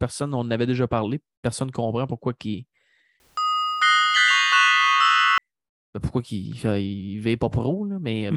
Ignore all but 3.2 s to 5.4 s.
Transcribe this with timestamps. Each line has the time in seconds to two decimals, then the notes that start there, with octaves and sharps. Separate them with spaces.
3.37 D#6
3.82 D#6 F#6 A#6 C7 G7
4.14 F#6 G6 A6 B6 F#7 G7
4.28 C#6 F7
4.52 C#6 F#6 E7 F7
5.00 E6 F#7